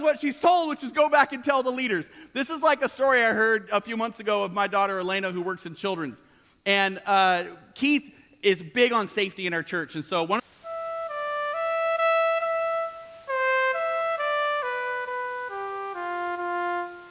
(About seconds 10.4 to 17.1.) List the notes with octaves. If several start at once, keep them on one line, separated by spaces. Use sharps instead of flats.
E5
D5
E5
E5
E5
C5
E5
D5
B4
B4
G4
F4
F4